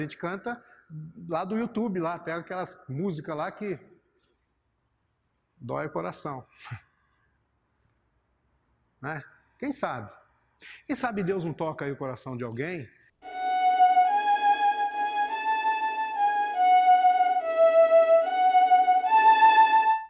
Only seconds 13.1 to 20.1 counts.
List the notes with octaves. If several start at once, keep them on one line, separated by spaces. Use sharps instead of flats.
F#5
G#5
G#5
A5
G#5
F#5
E5
F#5
A5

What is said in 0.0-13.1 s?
A gente canta lá do YouTube, lá, pega aquelas músicas lá que dói o coração. né? Quem sabe? Quem sabe Deus não toca aí o coração de alguém?